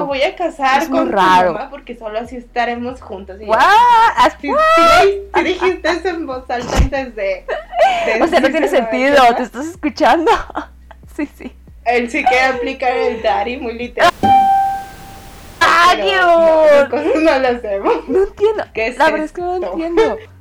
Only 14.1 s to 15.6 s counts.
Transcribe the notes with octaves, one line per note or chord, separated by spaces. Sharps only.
G5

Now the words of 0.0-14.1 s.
Me voy a casar Es con tu raro. mamá porque solo así estaremos juntos. Y yo, ¡Guau! Sí, sí, sí dijiste eso en voz alta antes de. de O sea, no tiene sentido. ¿te estás escuchando? Sí, sí. Él sí quiere aplicar el daddy muy literal.